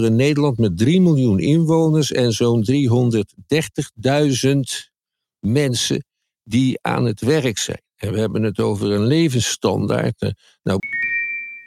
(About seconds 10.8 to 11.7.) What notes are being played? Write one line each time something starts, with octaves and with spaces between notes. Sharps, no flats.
C#7
A#6
D7